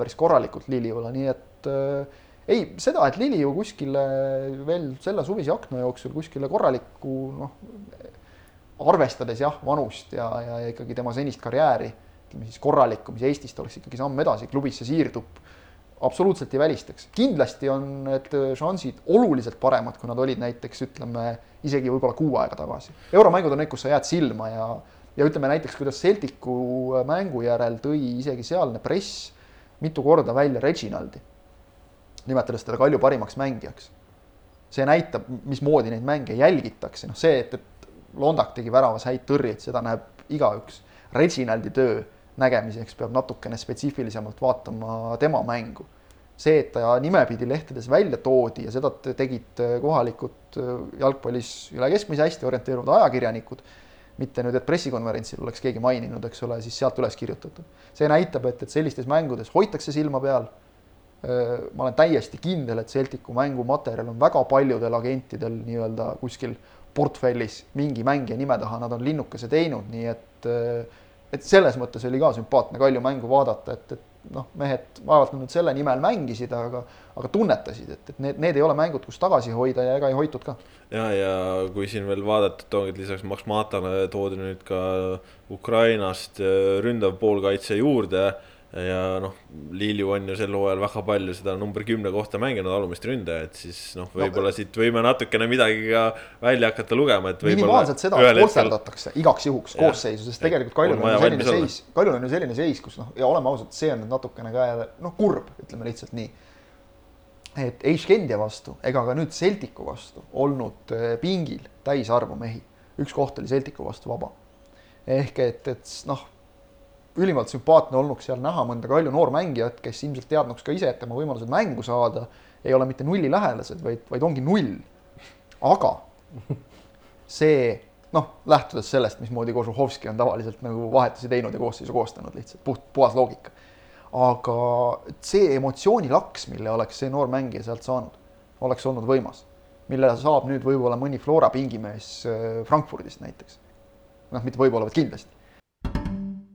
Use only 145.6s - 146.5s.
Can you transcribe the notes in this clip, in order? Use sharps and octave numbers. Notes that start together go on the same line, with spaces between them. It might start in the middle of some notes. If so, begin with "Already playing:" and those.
C#4
D4
G3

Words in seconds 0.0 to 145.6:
päris korralikult Liliule, nii et äh, ei, seda, et Lili ju kuskile veel selle suvise akna jooksul kuskile korralikku noh, arvestades jah, vanust ja, ja, ikkagi tema senist karjääri, ütleme siis korralikku, mis Eestist oleks ikkagi samm edasi, klubisse siirdub, absoluutselt ei välistaks. kindlasti on need šansid oluliselt paremad, kui nad olid näiteks ütleme isegi võib-olla kuu aega tagasi. euromängud on need, kus sa jääd silma ja ja ütleme näiteks, kuidas Celticu mängu järel tõi isegi sealne press mitu korda välja Reginaldi, nimetades teda Kalju parimaks mängijaks. see näitab, mismoodi neid mänge jälgitakse, noh see, et, et Londak tegi väravas häid tõrjeid, seda näeb igaüks. Reginaldi töö nägemiseks peab natukene spetsiifilisemalt vaatama tema mängu. see, et ta nimepidi lehtedes välja toodi ja seda tegid kohalikud jalgpallis üle keskmise hästi orienteeruvad ajakirjanikud mitte nüüd, et pressikonverentsil oleks keegi maininud, eks ole, siis sealt üles kirjutatud. see näitab, et, et sellistes mängudes hoitakse silma peal. ma olen täiesti kindel, et Celticu mängumaterjal on väga paljudel agentidel nii-öelda kuskil portfellis mingi mängija nime taha, nad on linnukese teinud, nii et et selles mõttes oli ka sümpaatne Kalju mängu vaadata, et, et noh, mehed vaevalt nad nüüd selle nimel mängisid, aga aga tunnetasid, et, et need, need ei ole mängud, kus tagasi hoida ja ega ei hoitud ka. Ja, ja kui siin veel vaadata, toon lisaks Max Matale toodi nüüd ka Ukrainast ründav poolkaitse juurde ja noh, Lilju on ju sel hooajal väga palju seda number kümne kohta mänginud alumist ründajat, siis noh, võib-olla no, siit võime natukene midagi ka välja hakata lugema, et minimaalselt seda ohverdatakse igaks juhuks koosseisu, sest tegelikult Kaljul on, ju selline seis, Kaljul on ju selline seis, kus noh, ja oleme ausad, see on nüüd natukene ka noh, kurb, ütleme lihtsalt nii et ei Skendia vastu ega ka nüüd Celticu vastu olnud pingil täisarvu mehi. üks koht oli Celticu vastu vaba. ehk et, et noh, ülimalt sümpaatne olnuks seal näha mõnda Kalju noormängijat, kes ilmselt teadnuks ka ise, et tema võimalused mängu saada ei ole mitte nullilähedased, vaid, vaid ongi null. aga see noh, lähtudes sellest, mismoodi Kožuhovski on tavaliselt nagu vahetusi teinud ja koosseisu koostanud lihtsalt puht, puhas loogika. aga see emotsioonilaks, mille oleks see noor mängija sealt saanud, oleks olnud võimas. mille saab nüüd võib-olla mõni Flora pingimees äh, Frankfurdist näiteks. noh, mitte võib-olla, vaid kindlasti